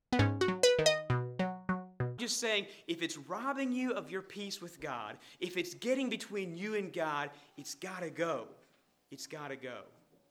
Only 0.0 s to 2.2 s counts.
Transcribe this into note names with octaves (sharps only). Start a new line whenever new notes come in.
B3
G#2 C#4
F#4
F#3
B4
D#3
D#5
B2
F#3
F#3
B2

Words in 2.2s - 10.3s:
just saying, if it's robbing you of your peace with God, if it's getting between you and God, it's got to go. It's got to go.